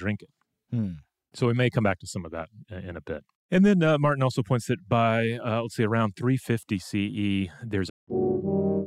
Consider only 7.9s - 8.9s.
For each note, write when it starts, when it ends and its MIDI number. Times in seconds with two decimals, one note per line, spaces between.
8.10 8.37 37
8.10 8.37 43
8.10 8.37 46
8.10 8.37 58
8.10 8.37 66
8.43 8.80 42
8.43 8.80 51
8.43 8.80 55